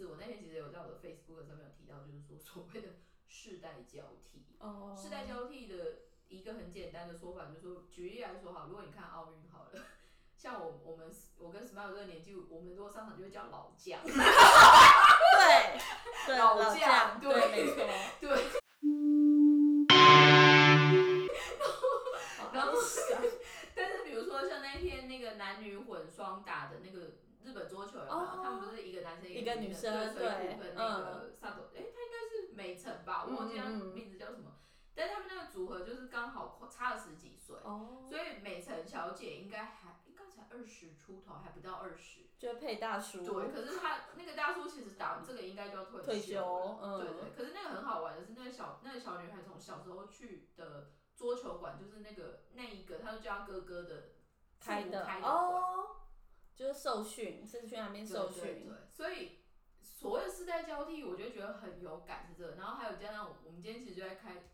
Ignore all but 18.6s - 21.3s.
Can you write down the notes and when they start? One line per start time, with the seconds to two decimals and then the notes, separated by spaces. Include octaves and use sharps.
18.83 D4
19.91 D3 F#4 C6
20.90 F#4